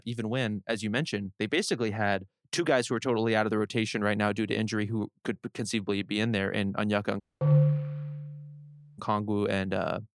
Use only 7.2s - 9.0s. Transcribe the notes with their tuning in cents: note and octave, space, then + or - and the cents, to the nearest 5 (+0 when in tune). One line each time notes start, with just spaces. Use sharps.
D3 -5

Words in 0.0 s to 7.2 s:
Even when, as you mentioned, they basically had two guys who are totally out of the rotation right now due to injury, who could conceivably be in there, and Onyeka